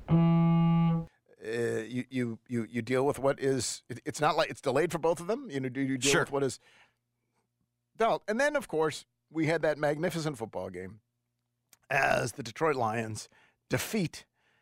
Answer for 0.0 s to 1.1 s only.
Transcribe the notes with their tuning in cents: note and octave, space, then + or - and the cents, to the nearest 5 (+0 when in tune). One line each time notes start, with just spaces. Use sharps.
E3 +20